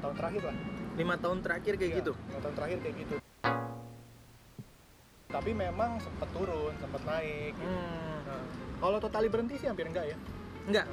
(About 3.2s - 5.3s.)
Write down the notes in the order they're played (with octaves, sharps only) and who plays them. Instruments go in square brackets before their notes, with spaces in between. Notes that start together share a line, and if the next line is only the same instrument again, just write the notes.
[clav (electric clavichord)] A#2 B3 C#4 G#4